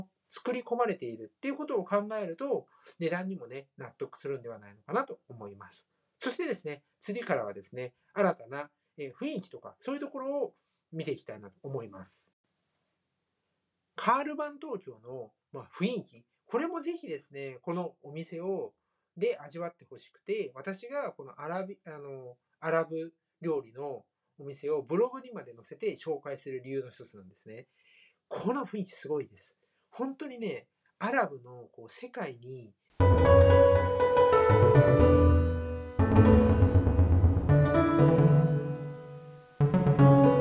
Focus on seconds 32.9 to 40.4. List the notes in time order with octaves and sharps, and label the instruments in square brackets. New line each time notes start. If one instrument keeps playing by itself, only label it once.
[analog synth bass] F#2 [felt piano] B4
[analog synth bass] E2
[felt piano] B4
[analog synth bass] F#2 [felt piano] C#5
[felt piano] C#5
B4
B4
B4
B4
A4
[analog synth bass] G#2 [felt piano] B4
[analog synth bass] B2
[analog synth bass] C#3 [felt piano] D4
[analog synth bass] B2
[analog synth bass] E2 [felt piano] B3
[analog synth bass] F#2 [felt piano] A3
[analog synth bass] F#2
[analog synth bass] G#2 [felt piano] A3
[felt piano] B3
[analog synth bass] E2
F#2
F#2
F#2
E2
F#2
F#2
E2
F#2
[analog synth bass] D3 [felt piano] D4
[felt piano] D4
E4
[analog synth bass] D3 [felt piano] B3
[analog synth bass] E3
D3
D3
F#3
D3
[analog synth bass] C#3 [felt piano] C#4
[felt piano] B3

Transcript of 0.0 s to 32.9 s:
作り込まれているっていうことを考えると、値段にもね、納得するんではないのかなと思います。そしてですね、次からはですね、新たな雰囲気とか、そういうところを見ていきたいなと思います。カールバン東京の、ま雰囲気、これもぜひですね、このお店を、で味わってほしくて、私がこのアラビ、あの、アラブ料理のお店をブログにまで載せて紹介する理由の一つなんですね。この雰囲気すごいです。本当にね、アラブのこう世界に